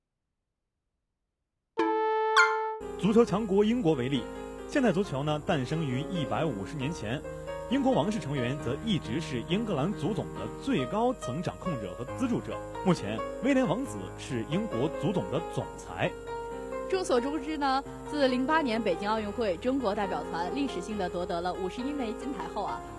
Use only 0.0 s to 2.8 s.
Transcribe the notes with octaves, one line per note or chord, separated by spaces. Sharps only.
E4 A4
C6 F6 C7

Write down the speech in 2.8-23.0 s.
足球强国英国为例，现代足球呢诞生于一百五十年前，英国王室成员则一直是英格兰足总的最高层掌控者和资助者。目前，威廉王子是英国足总的总裁。众所周知呢，自零八年北京奥运会，中国代表团历史性的夺得了五十一枚金牌后啊，